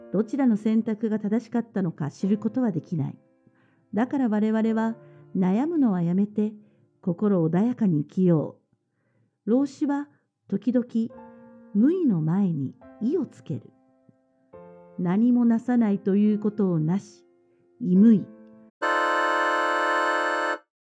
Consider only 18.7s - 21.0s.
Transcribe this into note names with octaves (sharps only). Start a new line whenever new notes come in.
D#4 F4 A4 C5 D5 F#6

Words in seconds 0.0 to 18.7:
どちらの選択が正しかったのか知ることはできない。だから我々は悩むのはやめて心穏やかに生きよう。老子は時々無意の前に意をつける。何もなさないということをなし、い無い。